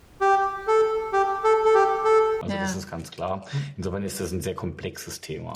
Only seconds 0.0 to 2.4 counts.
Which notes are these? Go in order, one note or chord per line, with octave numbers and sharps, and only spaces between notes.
G4
A4
G4
A4
A4
G4
A4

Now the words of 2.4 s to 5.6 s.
Also ja. das ist ganz klar. Insofern ist das ein sehr komplexes Thema.